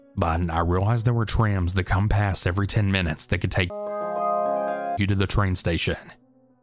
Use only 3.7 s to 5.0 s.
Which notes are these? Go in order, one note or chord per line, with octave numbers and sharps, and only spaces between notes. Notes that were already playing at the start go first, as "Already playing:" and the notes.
Already playing: G#3
G#4 C5
F3
C5 D#5
C#3 G#5
G5
F5 G#5